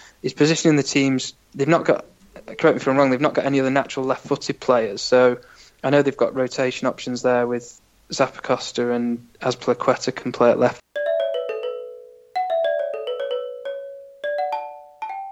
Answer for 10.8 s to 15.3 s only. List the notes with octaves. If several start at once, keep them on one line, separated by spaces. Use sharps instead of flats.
D5
E5
C#5
B4
A4
B4
F#5
E5
D5
C#5
A4
B4
C#5
B4
C#5
D5
F#5
A5
A5
G5